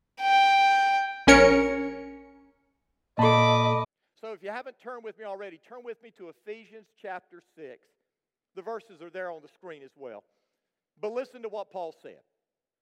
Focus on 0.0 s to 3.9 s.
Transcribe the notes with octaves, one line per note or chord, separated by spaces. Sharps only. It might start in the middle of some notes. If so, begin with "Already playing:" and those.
G5
A#1 C#4 A#4 C#5 C#7
A#2 A4 D#5 A5 B5 D6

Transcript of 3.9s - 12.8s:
So if you haven't turned with me already, turn with me to Ephesians chapter 6. The verses are there on the screen as well. But listen to what Paul said.